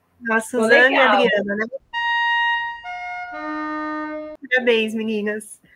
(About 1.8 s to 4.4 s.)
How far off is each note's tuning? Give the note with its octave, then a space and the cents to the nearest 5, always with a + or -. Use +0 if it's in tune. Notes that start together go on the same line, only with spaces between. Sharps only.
A#5 +15
F5 +45
D#4 -30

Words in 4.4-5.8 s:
Parabéns, meninas.